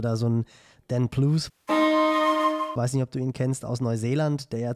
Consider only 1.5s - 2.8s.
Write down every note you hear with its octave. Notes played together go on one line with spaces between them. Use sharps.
D#4 C6